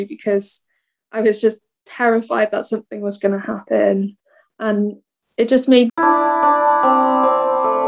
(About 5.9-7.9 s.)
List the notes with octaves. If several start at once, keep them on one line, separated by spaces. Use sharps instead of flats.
D4 E4
D4
C4
C4
A3